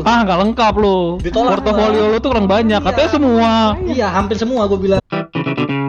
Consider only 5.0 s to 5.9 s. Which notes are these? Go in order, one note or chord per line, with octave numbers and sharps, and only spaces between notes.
E3 G3
C#3 E3
C#3 E3
B2 D3
C#3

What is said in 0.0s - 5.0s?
Ah, nggak lengkap lu. Ditolak Portofolio lu tuh kurang banyak, Iya. katanya semua. Iya, hampir semua gue bilang.